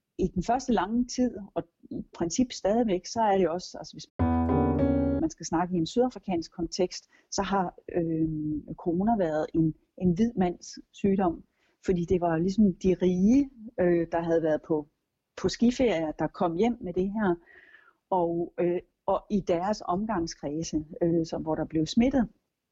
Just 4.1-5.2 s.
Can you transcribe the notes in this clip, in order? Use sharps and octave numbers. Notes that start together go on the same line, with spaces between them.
E2 B3
D3 A#3 B3 C#4 G4
E2 C#4